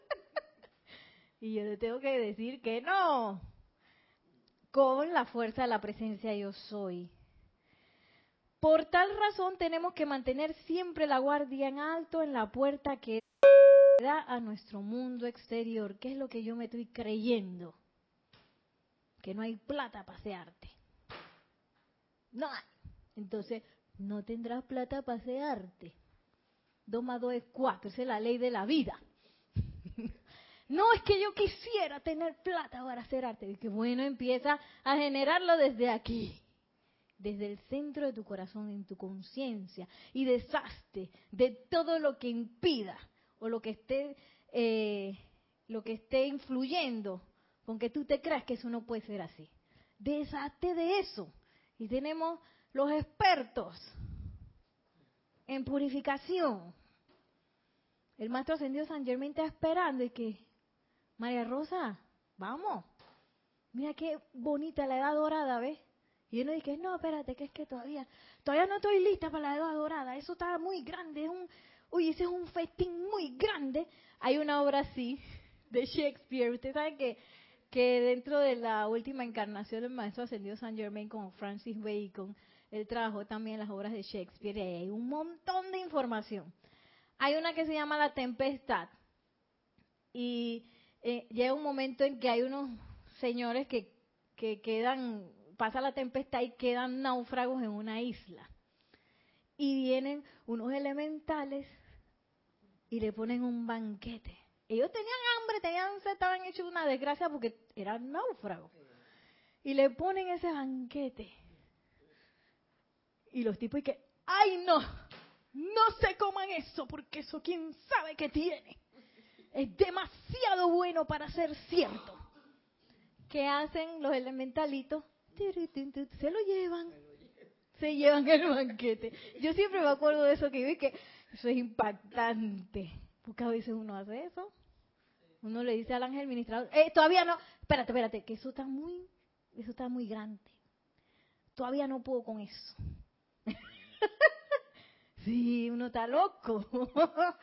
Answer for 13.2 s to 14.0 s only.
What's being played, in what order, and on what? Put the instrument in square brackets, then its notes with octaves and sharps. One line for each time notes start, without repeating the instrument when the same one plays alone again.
[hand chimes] C#5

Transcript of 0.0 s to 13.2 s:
y yo le tengo que decir que no. Con la fuerza de la presencia yo soy. Por tal razón tenemos que mantener siempre la guardia en alto en la puerta que